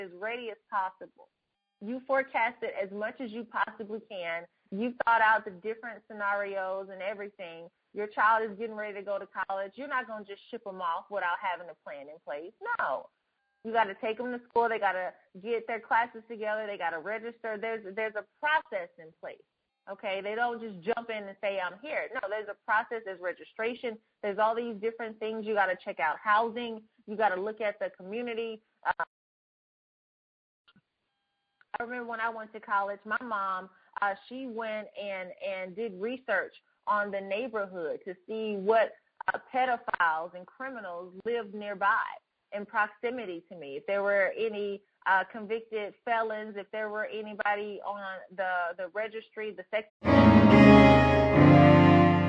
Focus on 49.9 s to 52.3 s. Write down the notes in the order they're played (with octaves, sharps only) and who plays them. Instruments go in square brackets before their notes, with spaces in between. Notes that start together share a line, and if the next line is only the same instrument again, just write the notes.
[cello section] E2 A2 G#3 A#3 C#4 D#4
D#2 C3 G#3 C#4 G#4 D#5
G2 D3 F3 C4 F4